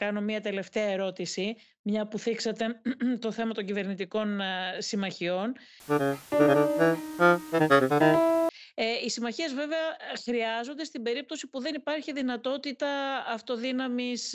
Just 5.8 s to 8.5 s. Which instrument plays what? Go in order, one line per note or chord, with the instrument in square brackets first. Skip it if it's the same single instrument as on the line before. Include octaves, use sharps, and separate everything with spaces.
[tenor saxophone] D3
C#3
[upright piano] D4
[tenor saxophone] D3 [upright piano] D#4
[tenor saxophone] C#3
D3
E3
F3
E3
D#3
C#3
C3
D3
[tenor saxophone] D#3 [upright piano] E4
[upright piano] E4